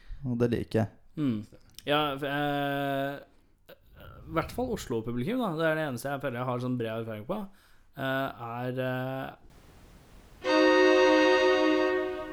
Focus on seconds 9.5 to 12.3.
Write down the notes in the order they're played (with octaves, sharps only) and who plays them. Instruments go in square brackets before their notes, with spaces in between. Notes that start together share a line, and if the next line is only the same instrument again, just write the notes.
[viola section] D#4 F#4 [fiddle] C5 A#5